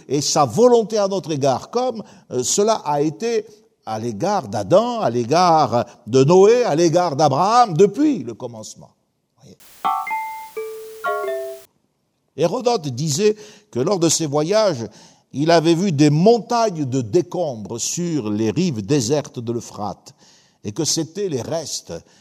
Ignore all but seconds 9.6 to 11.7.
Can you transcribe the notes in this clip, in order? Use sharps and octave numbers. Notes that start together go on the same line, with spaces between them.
F#5 G5 A5 C#6 D6 E6
A5 C7
A4
G#4 D#5 F5 C#6 F6
G4 E5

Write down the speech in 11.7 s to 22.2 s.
Hérodote disait que lors de ses voyages, il avait vu des montagnes de décombres sur les rives désertes de l'Euphrate et que c'étaient les restes